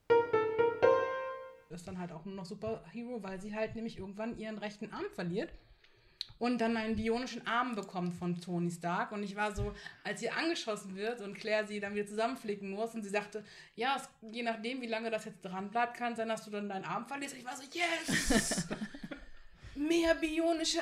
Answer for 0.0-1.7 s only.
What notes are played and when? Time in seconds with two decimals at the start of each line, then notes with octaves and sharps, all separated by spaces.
0.10 A#4
0.33 A4
0.59 A#4
0.83 A#4 C5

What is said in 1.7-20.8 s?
ist dann halt auch nur noch Superhero, weil sie halt nämlich irgendwann ihren rechten Arm verliert und dann einen bionischen Arm bekommt von Tony Stark. Und ich war so, als sie angeschossen wird und Claire sie dann wieder zusammenflicken muss und sie sagte, ja, es, je nachdem, wie lange das jetzt dran bleibt, kann sein, dass du dann deinen Arm verlierst. Ich war so, yes! Mehr bionische